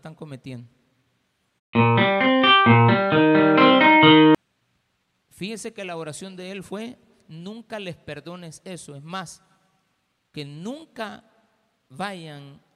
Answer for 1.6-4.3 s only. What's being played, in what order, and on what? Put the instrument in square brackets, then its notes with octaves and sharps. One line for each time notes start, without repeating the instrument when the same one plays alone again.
[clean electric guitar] A#2
G3
C4
G4
A#2
G3
D#3
G3
C4
D#4
D#3